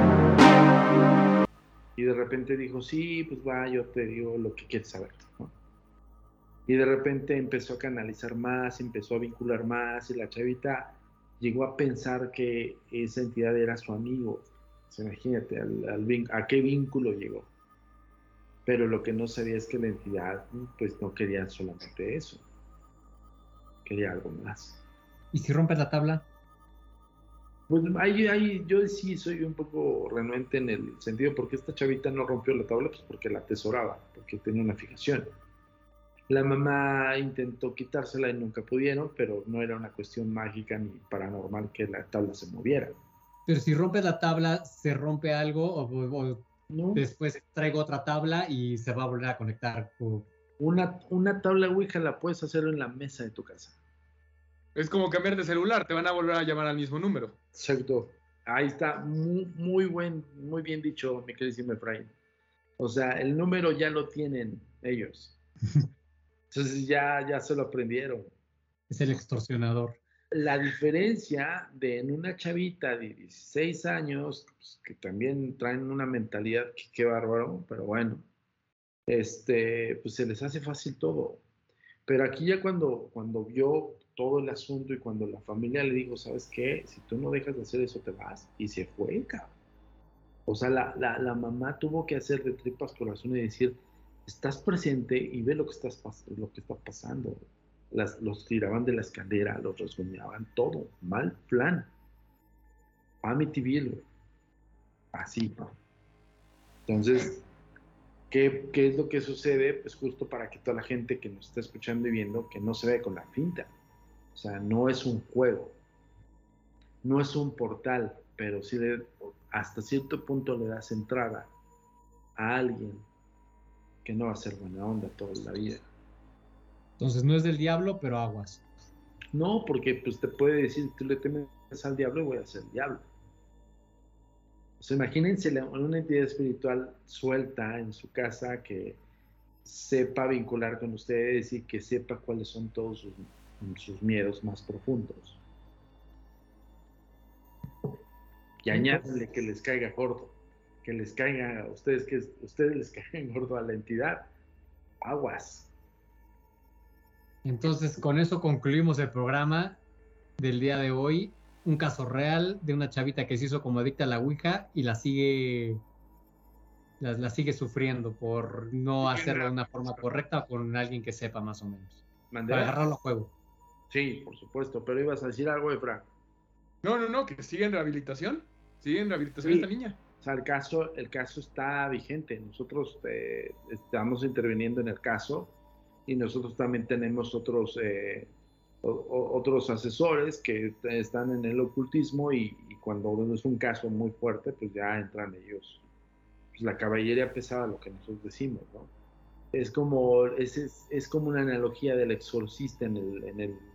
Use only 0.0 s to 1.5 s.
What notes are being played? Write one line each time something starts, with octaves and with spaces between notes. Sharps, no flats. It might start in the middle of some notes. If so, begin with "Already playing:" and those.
Already playing: F2 C3 D#3 F#3 A3
D3 G3 C4 D#4